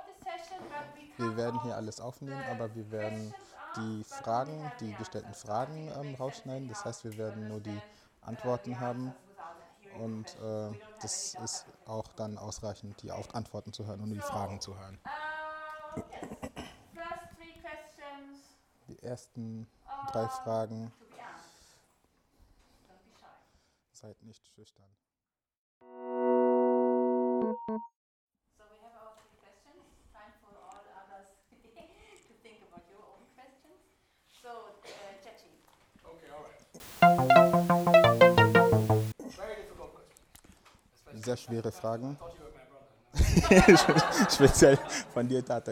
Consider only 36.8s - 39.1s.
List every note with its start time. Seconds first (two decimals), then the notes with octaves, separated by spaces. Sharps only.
37.02 F3 F5
37.18 C3
37.30 F5
37.36 F3 E5
37.53 F3
37.70 F3
37.87 F3
37.94 E5
38.04 A#2 D5
38.21 F3 C5
38.38 A2 A#4
38.55 F3 A#4
38.72 A2
38.90 A2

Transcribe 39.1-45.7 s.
Very difficult question. Especially Sehr schwere Fragen. Speziell von dir, Tata.